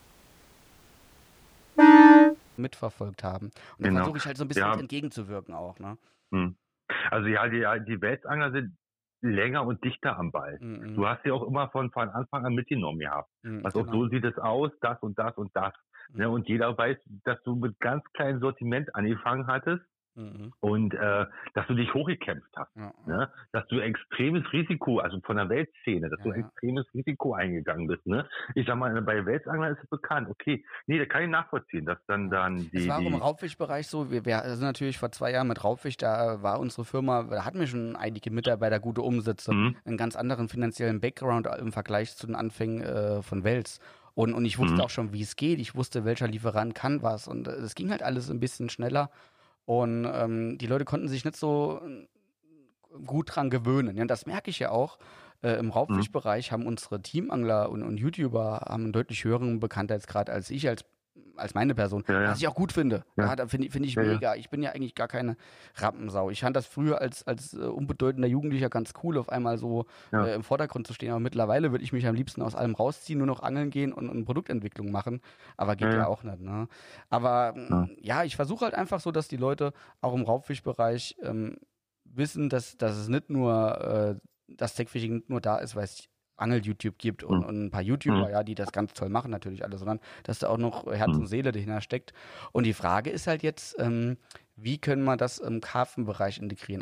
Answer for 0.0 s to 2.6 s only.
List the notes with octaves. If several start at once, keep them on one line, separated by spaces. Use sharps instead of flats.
D4 D#4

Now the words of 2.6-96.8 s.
mitverfolgt haben. Und da genau. versuche ich halt so ein bisschen ja. Entgegenzuwirken auch, ne? Hm. Also ja, die, die Weltangler sind länger und dichter am Ball. Mhm. Du hast sie auch immer von, von Anfang an mitgenommen gehabt. Mhm, also genau. so sieht es aus, das und das und das. Mhm. Ne, und jeder weiß, dass du mit ganz kleinem Sortiment angefangen hattest Mhm. Und äh, dass du dich hochgekämpft hast, ja. ne? dass du extremes Risiko, also von der Weltszene, dass ja. du extremes Risiko eingegangen bist. Ne? Ich sag mal, bei Weltangler ist es bekannt, okay, nee, da kann ich nachvollziehen, dass dann dann die. Es war auch im Raubfischbereich so, wir, wir sind natürlich vor zwei Jahren mit Raubfisch, da war unsere Firma, da hatten wir schon einige Mitarbeiter, gute Umsätze, mhm. einen ganz anderen finanziellen Background im Vergleich zu den Anfängen äh, von Wels. Und, und ich wusste mhm. auch schon, wie es geht. Ich wusste, welcher Lieferant kann was. Und es äh, ging halt alles ein bisschen schneller. Und ähm, die Leute konnten sich nicht so äh, gut dran gewöhnen. Ja, das merke ich ja auch. Äh, Im Raubfischbereich haben unsere Teamangler und, und YouTuber haben einen deutlich höheren Bekanntheitsgrad als ich als als meine Person, ja, ja. was ich auch gut finde. Ja, da finde find ich mega. Ich bin ja eigentlich gar keine Rampensau. Ich fand das früher als als äh, unbedeutender Jugendlicher ganz cool, auf einmal so äh, im Vordergrund zu stehen. Aber mittlerweile würde ich mich am liebsten aus allem rausziehen, nur noch angeln gehen und, und Produktentwicklung machen. Aber geht ja, auch nicht. Ne? Aber ja, ich versuche halt einfach so, dass die Leute auch im Raubfischbereich ähm, wissen, dass dass es nicht nur äh, das Techfishing nicht nur da ist, weil es Angel-YouTube gibt und, mhm. und, ein paar YouTuber, mhm. ja, die das ganz toll machen natürlich alles, sondern dass da auch noch Herz und mhm. Seele dahinter steckt. Und die Frage ist halt jetzt, ähm, wie können wir das im Karpfenbereich integrieren?